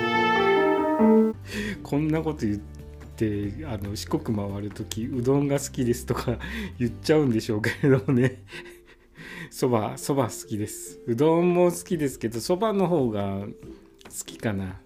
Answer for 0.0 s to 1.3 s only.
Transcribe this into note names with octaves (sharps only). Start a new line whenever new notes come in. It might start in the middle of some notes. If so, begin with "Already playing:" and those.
Already playing: A#2 A4
F3
G4
D#4
D#4
A3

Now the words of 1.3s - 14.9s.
こんなこと言ってあの四国回る時うどんが好きですとか言っちゃうんでしょうけれどもね。そばそば好きです。うどんも好きですけどそばの方が好きかな。